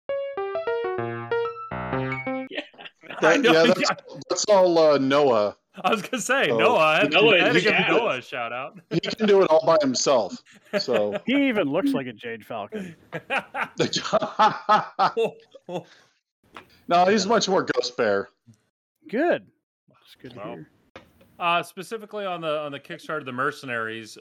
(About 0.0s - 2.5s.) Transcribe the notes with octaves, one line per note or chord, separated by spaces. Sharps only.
C#5
G4
E5
A#4
F#4
A#2
A#4
E6
B1
C3
C#7
C4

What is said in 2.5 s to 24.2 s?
Yeah. I That- know, yeah, that's, that's all uh, Noah. I was gonna say Oh. Noah. I had, Noah I had to give jazz. Noah a shout out. He can do it all by himself. So He even looks like a Jade Falcon. no, he's much more Ghost Bear. Good. That's good to Well, hear. Uh, specifically on the on the Kickstarter, of the mercenaries.